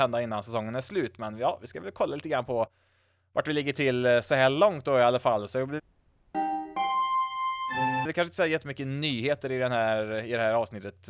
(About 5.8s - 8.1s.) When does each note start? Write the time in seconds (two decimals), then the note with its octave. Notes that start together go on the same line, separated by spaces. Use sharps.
6.34 D#4 G4
6.76 G5 C6
7.70 C3 C4 A5 A6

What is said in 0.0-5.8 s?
hända innan säsongen är slut men ja, vi ska väl kolla lite grann på vart vi ligger till eh, så här långt då i alla fall, så det blir